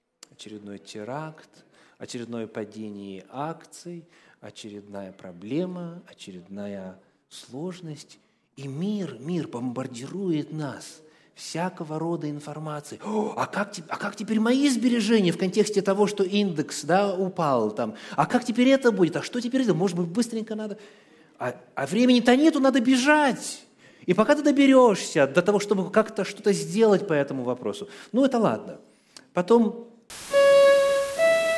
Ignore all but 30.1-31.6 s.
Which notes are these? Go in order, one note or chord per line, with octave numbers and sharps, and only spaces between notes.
C#5
E5